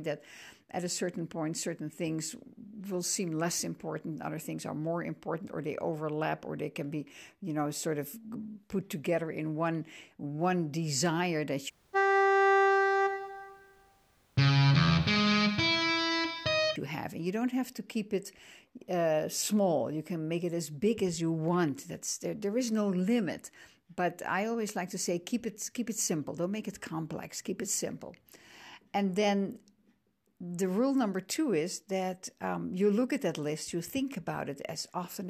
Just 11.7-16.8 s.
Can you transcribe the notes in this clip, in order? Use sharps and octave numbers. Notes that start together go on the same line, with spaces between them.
G4
C#3
E2
G#3
E4
D#5